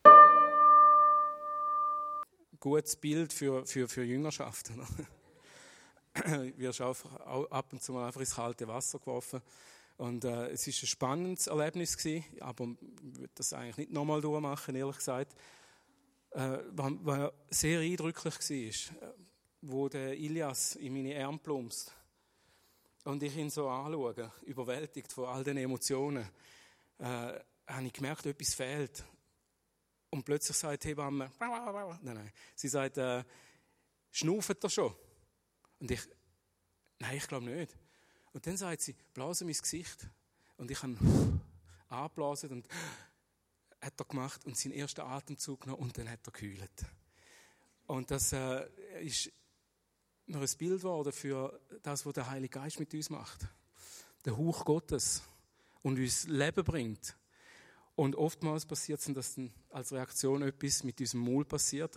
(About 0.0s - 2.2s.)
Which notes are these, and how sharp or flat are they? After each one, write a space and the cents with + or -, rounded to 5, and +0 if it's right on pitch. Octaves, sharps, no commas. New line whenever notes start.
D5 +25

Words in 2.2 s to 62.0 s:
gutes Bild für, für, für Jüngerschaft. Wirst auch ab und zu mal einfach ins kalte Wasser geworfen. Und äh, es ist ein spannendes Erlebnis gewesen, aber ich würde das eigentlich nicht nochmal durchmachen, ehrlich gesagt. Äh, was, was sehr eindrücklich war, äh, wo der Ilias in meine Arme plumpst und ich ihn so anschaue, überwältigt von all den Emotionen, äh, habe ich gemerkt, etwas fehlt. Und plötzlich sagt die Hebamme, nein, nein, sie sagt, äh, schnauft er schon? Und ich, nein, ich glaube nicht. Und dann sagt sie, blase mein Gesicht. Und ich habe angeblasen und hat er gemacht und seinen ersten Atemzug genommen und dann hat er gekühlt. Und das äh, ist noch ein Bild geworden für das, was der Heilige Geist mit uns macht. Der Hauch Gottes und uns Leben bringt. Und oftmals passiert es, dass dann als Reaktion etwas mit unserem Maul passiert.